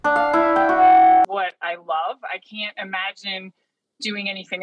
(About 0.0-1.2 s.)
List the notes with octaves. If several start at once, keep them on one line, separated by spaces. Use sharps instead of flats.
D4
F5
E4
G5
F#4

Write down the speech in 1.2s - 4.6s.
what I love. I can't imagine doing anything